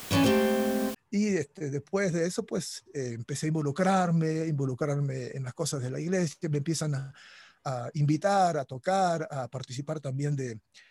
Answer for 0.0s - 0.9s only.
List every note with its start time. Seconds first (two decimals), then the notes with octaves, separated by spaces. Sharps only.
0.11 D#2 E3 C#4 D5 G#5
0.24 G#3 A3 C4 G4 C5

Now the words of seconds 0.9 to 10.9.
Y este, después de eso, pues eh, empecé a involucrarme, involucrarme en las cosas de la iglesia, me empiezan a, invitar, a tocar, a participar también de,